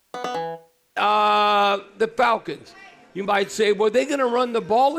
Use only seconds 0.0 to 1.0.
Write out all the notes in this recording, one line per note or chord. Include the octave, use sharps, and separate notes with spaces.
B3
B3
E3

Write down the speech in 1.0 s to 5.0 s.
uh, the Falcons. You might say, well, they're going to run the ball